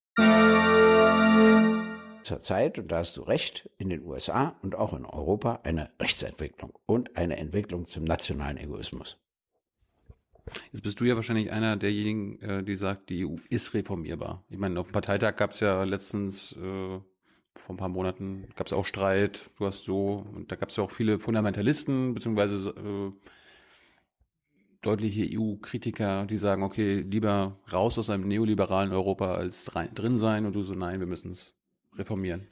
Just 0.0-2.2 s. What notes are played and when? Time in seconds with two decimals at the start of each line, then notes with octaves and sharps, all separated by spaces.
0.16 F2 A3 D6 F6 A#6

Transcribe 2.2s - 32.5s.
zurzeit, und da hast du recht, in den USA und auch in Europa eine Rechtsentwicklung und eine Entwicklung zum nationalen Egoismus. Jetzt bist du ja wahrscheinlich einer derjenigen, äh, die sagt, die EU ist reformierbar. Ich meine, auf dem Parteitag gab es ja letztens äh, vor ein paar Monaten gab es auch Streit, du hast so, und da gab es ja auch viele Fundamentalisten, beziehungsweise äh, deutliche EU-Kritiker, die sagen, okay, lieber raus aus einem neoliberalen Europa als rein, drin sein und du so, nein, wir müssen es reformieren.